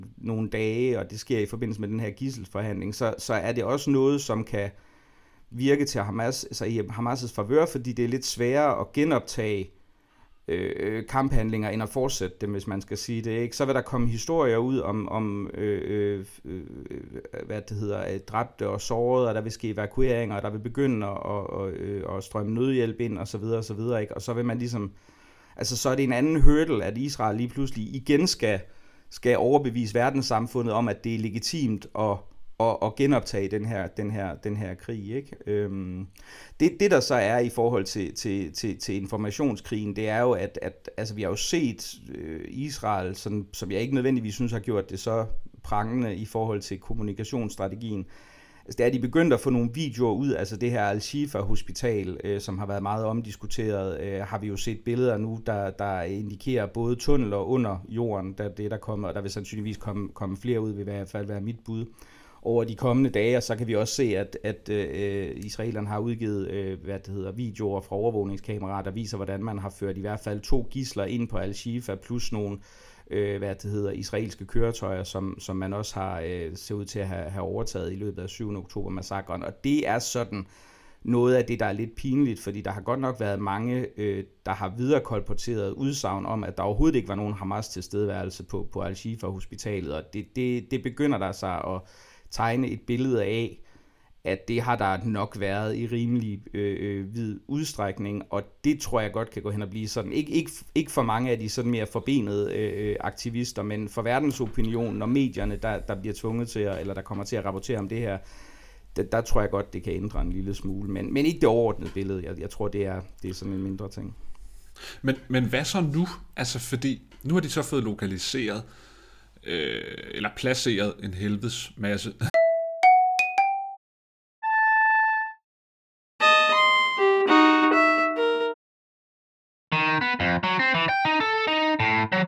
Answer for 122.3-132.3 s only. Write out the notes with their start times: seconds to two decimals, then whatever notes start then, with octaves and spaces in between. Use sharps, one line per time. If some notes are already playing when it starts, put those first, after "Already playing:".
122.34 E5
122.83 F#5
123.19 D#7
123.38 G5
124.44 A5
126.20 D#5 A5
126.54 C6
126.98 G4
127.28 D#4 F#4
127.73 E5
128.17 A#4
129.72 D#3
130.01 B3
130.20 F2
130.43 F#3
130.59 C4
130.74 E3
130.89 G5
131.05 D#4
131.20 A4
131.47 D#4
131.80 A2
132.12 F#3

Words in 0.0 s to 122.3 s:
nogle dage, og det sker i forbindelse med den her gisselsforhandling, så, så er det også noget, som kan, virke til Hamas, altså i Hamas' favør, fordi det er lidt sværere at genoptage øh, kamphandlinger, end at fortsætte dem, hvis man skal sige det. Ikke? Så vil der komme historier ud om, om øh, øh, øh, øh hvad det hedder, øh, dræbte og sårede, og der vil ske evakueringer, og der vil begynde at, at, at, øh, at strømme nødhjælp ind, og så videre, og så videre. Ikke? Og så vil man ligesom, altså så er det en anden hurdle, at Israel lige pludselig igen skal, skal overbevise verdenssamfundet om, at det er legitimt at og, og genoptage den her, den her, den her krig. Ikke? Øhm, det, det, der så er i forhold til, til, til, til informationskrigen, det er jo, at, at altså, vi har jo set øh, Israel, sådan, som jeg ikke nødvendigvis synes har gjort det så prangende i forhold til kommunikationsstrategien, Altså, det er de begyndt at få nogle videoer ud, altså det her Al-Shifa Hospital, øh, som har været meget omdiskuteret, øh, har vi jo set billeder nu, der, der indikerer både tunneler under jorden, der det der kommer, og der vil sandsynligvis komme, komme flere ud, vil i hvert fald være mit bud over de kommende dage, og så kan vi også se, at, at øh, israelerne har udgivet øh, hvad det hedder, videoer fra overvågningskameraer, der viser, hvordan man har ført i hvert fald to gisler ind på Al-Shifa, plus nogle øh, hvad det hedder, israelske køretøjer, som, som man også har øh, ser ud til at have, have overtaget i løbet af 7. oktober massakren. Og det er sådan noget af det, der er lidt pinligt, fordi der har godt nok været mange, øh, der har viderekolporteret udsagn om, at der overhovedet ikke var nogen Hamas tilstedeværelse på, på Al-Shifa hospitalet, og det, det, det begynder der sig at tegne et billede af, at det har der nok været i rimelig øh, øh, vid udstrækning, og det tror jeg godt kan gå hen og blive sådan. Ikke, ikke, ikke for mange af de sådan mere forbenede øh, øh, aktivister, men for verdensopinionen og medierne, der, der bliver tvunget til, at, eller der kommer til at rapportere om det her, der, der tror jeg godt, det kan ændre en lille smule, men, men ikke det overordnede billede. Jeg, jeg tror, det er, det er sådan en mindre ting. Men, men hvad så nu? Altså, fordi nu har de så fået lokaliseret øh, Øh, eller placeret en helvedes masse